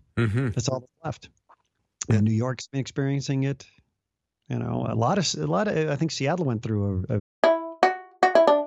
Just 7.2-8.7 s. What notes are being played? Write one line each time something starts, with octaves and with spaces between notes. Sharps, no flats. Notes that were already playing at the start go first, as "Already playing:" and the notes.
E4
F#4
F#4
E4
D4